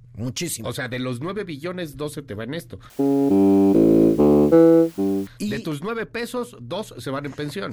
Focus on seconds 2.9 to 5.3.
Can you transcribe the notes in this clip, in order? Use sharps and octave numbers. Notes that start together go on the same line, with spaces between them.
C#3
G2
A1
D2
E3
G2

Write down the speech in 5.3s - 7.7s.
de tus nueve pesos, dos se van en pensión.